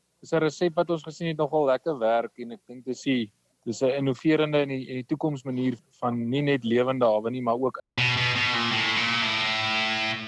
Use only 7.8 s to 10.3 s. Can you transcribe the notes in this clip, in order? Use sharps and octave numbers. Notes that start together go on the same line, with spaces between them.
B2
B2
B2
A#2
A2
A#2
A2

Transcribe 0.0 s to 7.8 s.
is 'n resep wat ons gesien het nogal lekker werk en ek dink dis die dis 'n innoverende en die, die toekomsmanier van nie net lewende hawe nie maar ook